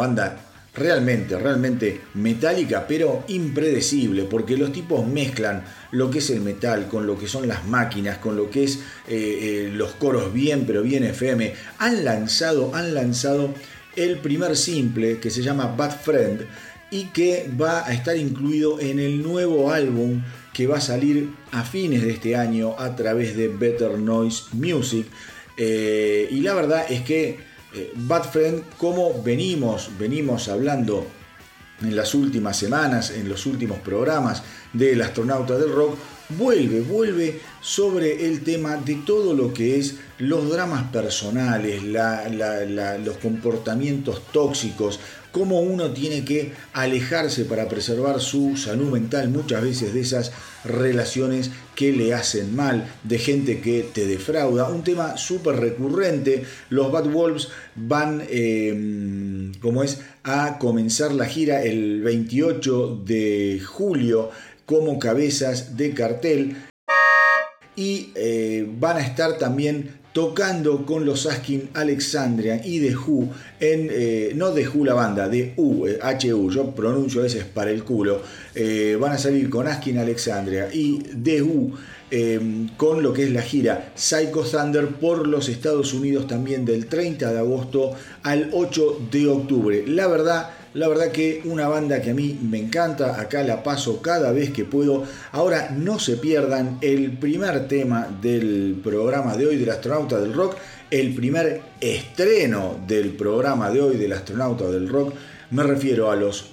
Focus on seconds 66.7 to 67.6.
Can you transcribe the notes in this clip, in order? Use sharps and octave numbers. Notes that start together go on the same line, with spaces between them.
C#5 D#5 A#5 D6